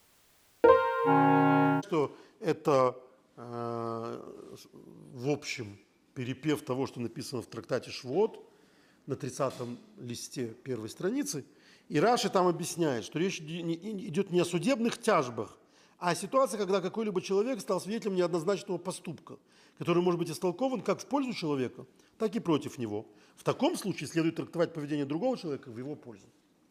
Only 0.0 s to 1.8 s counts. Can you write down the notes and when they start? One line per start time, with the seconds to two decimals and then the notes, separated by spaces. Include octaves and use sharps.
0.64 A#4 C5
1.05 B2 D#3 C#4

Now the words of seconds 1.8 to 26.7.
что это э, в общем перепев того, что написано в трактате Швот на 30-м листе первой страницы. И Раши там объясняет, что речь идет не о судебных тяжбах, а о ситуации, когда какой-либо человек стал свидетелем неоднозначного поступка, который может быть истолкован как в пользу человека, так и против него. В таком случае следует трактовать поведение другого человека в его пользу.